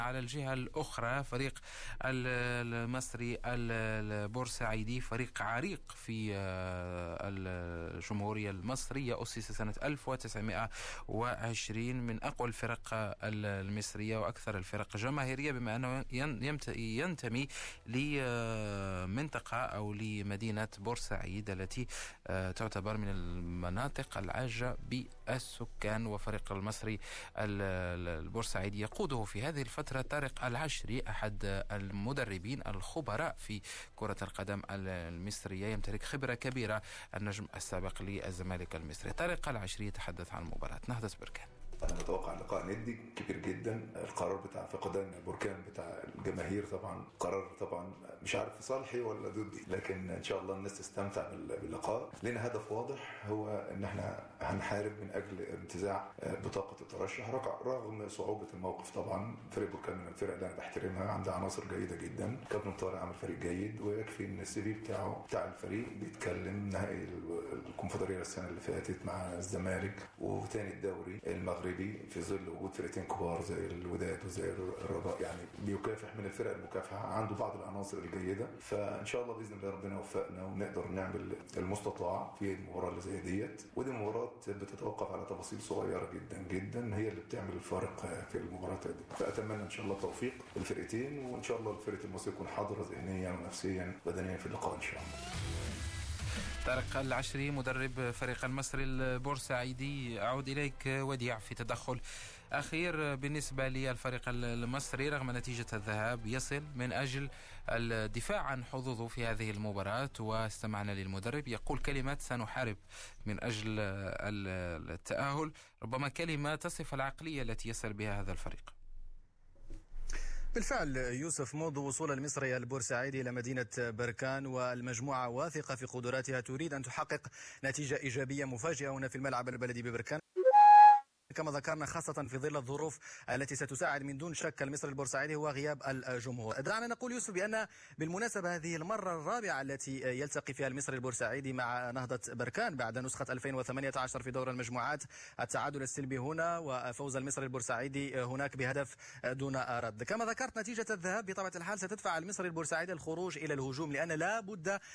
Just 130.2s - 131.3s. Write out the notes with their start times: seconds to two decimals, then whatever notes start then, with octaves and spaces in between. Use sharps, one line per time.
130.36 F#4
130.44 C5
130.52 G#5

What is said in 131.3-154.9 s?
كما ذكرنا خاصة في ظل الظروف التي ستساعد من دون شك المصري البورسعيدي هو غياب الجمهور. دعنا نقول يوسف بأن بالمناسبة هذه المرة الرابعة التي يلتقي فيها المصري البورسعيدي مع نهضة بركان بعد نسخة 2018 في دور المجموعات التعادل السلبي هنا وفوز المصري البورسعيدي هناك بهدف دون رد. كما ذكرت نتيجة الذهاب بطبيعة الحال ستدفع المصري البورسعيدي الخروج إلى الهجوم لأن لا بد